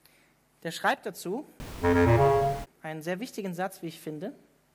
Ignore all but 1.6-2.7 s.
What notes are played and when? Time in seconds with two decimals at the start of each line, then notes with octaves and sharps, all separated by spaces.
1.83 F2
1.94 F2
2.06 A#2
2.18 C#3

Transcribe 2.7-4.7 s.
einen sehr wichtigen Satz, wie ich finde.